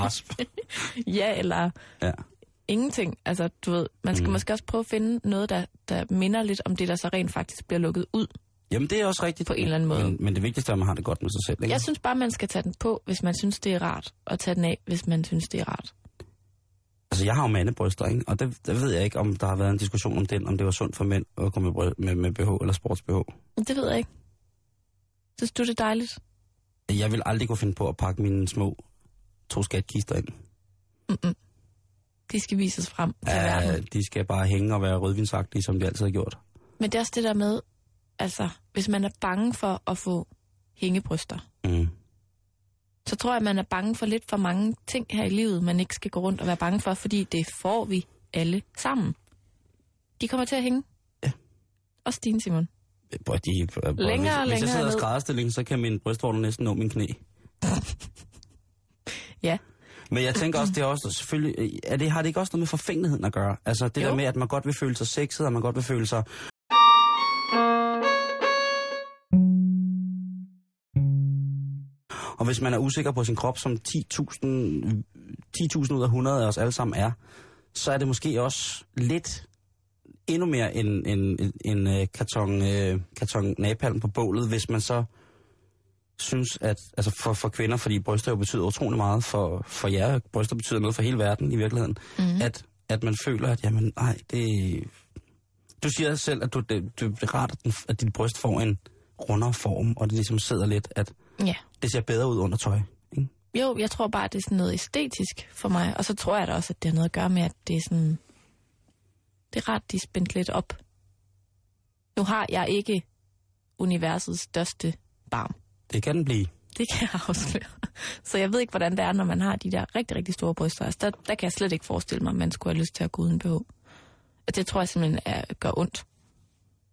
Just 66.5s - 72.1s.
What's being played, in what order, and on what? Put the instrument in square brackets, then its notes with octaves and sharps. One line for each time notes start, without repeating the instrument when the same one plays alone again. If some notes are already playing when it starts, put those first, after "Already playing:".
[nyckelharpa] A#5 D6
C#6
A#3
C#5
C#5
[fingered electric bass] F#3
C#3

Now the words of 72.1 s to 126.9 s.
og hvis man er usikker på sin krop, som 10.000 10.000 ud af 100 af os alle sammen er, så er det måske også lidt endnu mere en, en, en, en øh, karton, øh, karton napalm på bålet, hvis man så synes, at altså for, for kvinder, fordi bryster jo betyder utrolig meget for, for jer, bryster betyder noget for hele verden i virkeligheden, mm. at, at man føler, at jamen, nej, det... Du siger selv, at du, det, det er rart, at, dit bryst får en rundere form, og det ligesom sidder lidt, at Ja. det ser bedre ud under tøj. Ikke? Jo, jeg tror bare, det er sådan noget æstetisk for mig. Og så tror jeg da også, at det har noget at gøre med, at det er sådan... Det er rart, de er spændt lidt op. Nu har jeg ikke universets største barm. Det kan den blive. Det kan jeg afsløre. Så jeg ved ikke, hvordan det er, når man har de der rigtig, rigtig store bryster. Altså, der, der kan jeg slet ikke forestille mig, at man skulle have lyst til at gå uden BH. Og det tror jeg simpelthen er, gør ondt.